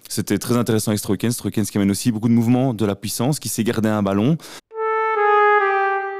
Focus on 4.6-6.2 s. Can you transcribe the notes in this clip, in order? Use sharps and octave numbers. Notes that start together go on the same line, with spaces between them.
A4
G#4
G4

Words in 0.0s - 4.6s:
C'était très intéressant avec Stroikens. Stroikens qui amène aussi beaucoup de mouvements, de la puissance, qui sait garder un ballon.